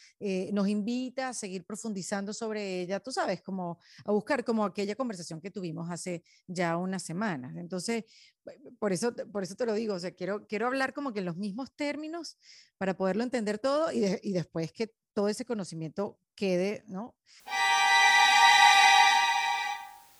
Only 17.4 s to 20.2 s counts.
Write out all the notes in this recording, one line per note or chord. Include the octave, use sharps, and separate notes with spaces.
G5 G#5 A#5 D6 B6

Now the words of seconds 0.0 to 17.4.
eh, nos invita a seguir profundizando sobre ella, tú sabes, como a buscar como aquella conversación que tuvimos hace ya unas semanas. Entonces, por eso, por eso te lo digo, o sea, quiero, quiero hablar como que en los mismos términos para poderlo entender todo y, y después que todo ese conocimiento quede, ¿no?